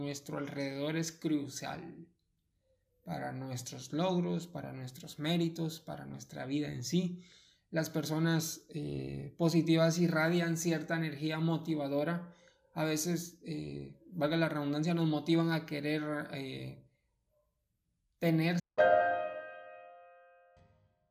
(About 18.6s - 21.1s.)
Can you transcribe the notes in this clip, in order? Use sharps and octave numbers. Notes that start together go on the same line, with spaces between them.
C5 D#5 F5 G6